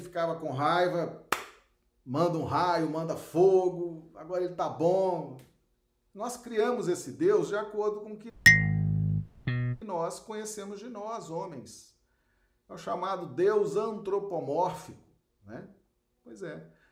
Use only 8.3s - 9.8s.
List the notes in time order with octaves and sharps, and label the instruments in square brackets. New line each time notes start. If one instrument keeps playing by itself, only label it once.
[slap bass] G#1 [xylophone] A#6 C7
[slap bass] B2